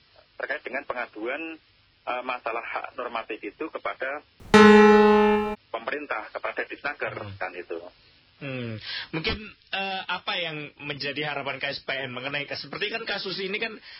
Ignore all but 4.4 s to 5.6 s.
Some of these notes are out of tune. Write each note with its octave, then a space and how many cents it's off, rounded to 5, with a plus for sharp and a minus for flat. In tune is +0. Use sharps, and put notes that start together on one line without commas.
G#3 +20 A4 +0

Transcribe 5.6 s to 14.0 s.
pemerintah, kepada Disnaker hmm. kan itu. Hmm. Mungkin uh, apa yang menjadi harapan KSPN mengenai seperti kan kasus ini kan